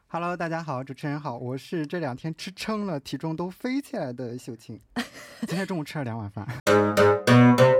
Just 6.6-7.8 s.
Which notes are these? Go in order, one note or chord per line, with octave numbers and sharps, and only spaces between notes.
G#2
G#2
B2
C3